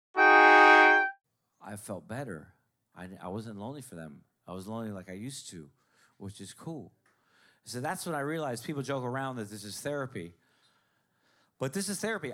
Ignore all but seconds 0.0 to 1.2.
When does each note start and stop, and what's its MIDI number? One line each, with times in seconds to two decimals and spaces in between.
0.18 1.01 63
0.18 1.01 66
0.18 1.01 68
0.18 1.06 79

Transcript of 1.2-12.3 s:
I felt better. I, I wasn't lonely for them. I was lonely like I used to, which is cool. So that's when I realized people joke around that this is therapy. But this is therapy.